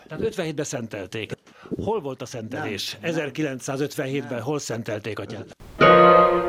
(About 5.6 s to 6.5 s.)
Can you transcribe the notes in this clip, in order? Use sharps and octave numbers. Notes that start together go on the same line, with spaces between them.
F3 A#4 B4 C#5 D#5